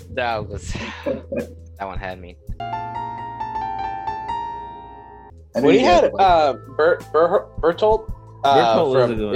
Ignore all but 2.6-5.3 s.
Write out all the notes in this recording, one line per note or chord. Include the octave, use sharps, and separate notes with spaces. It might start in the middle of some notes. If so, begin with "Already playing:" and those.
Already playing: A#2 F5 G5
A5
A#5
A#5
A5
A5
G5
G5
A5
A5
A#5